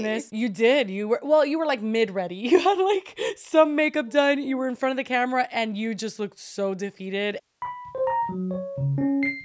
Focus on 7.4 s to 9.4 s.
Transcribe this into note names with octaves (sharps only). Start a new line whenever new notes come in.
B5
C5
A#5
F#3
C#5
C#3
C#4
C7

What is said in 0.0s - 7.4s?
This. You did. You were well, you were like mid ready. You had like some makeup done. You were in front of the camera and you just looked so defeated.